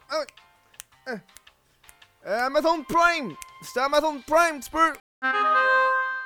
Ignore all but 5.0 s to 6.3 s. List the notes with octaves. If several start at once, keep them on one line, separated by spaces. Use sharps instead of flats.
C4
G#4
D#5
C5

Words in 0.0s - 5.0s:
Hein? Hein? Euh, Amazon Prime! C'était Amazon Prime, tu peux.